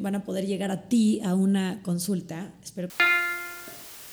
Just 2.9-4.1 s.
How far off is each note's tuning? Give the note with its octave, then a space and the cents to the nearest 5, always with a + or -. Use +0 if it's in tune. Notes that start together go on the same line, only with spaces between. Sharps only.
F4 -5